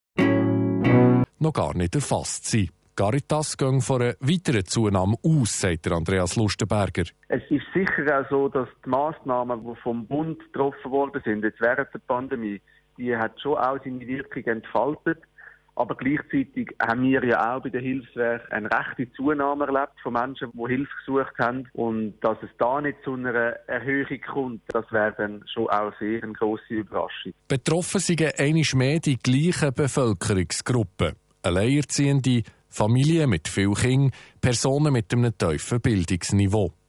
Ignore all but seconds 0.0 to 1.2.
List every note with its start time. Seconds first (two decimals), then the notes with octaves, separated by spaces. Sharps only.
0.18 A2 F#3 C#4 E4
0.84 B2 F#3 C#4 E4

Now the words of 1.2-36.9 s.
noch gar nicht erfasst sind. Caritas gehen von einer weiteren Zunahme aus, sagt Andreas Lustenberger. Es ist sicher auch so, dass die Massnahmen, die vom Bund getroffen worden sind, jetzt während der Pandemie, die hat schon auch seine Wirkung entfaltet. Aber gleichzeitig haben wir ja auch bei den Hilfswerken eine rechte Zunahme erlebt von Menschen, die Hilfe gesucht haben. Und dass es da nicht zu einer Erhöhung kommt, das wäre dann schon auch sehr eine grosse Überraschung. Betroffen sind einmal mehr die gleichen Bevölkerungsgruppen. Alleinerziehende, Familien mit viel Kindern, Personen mit einem tiefen Bildungsniveau.